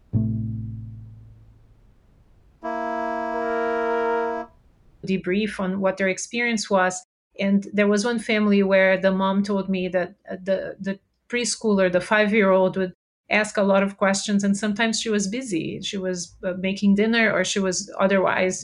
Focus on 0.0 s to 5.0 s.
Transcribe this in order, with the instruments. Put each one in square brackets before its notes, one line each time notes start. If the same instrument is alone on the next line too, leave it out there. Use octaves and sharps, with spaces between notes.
[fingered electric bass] A1 A2 C3 A3
[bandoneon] A#3 E4
[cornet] A#4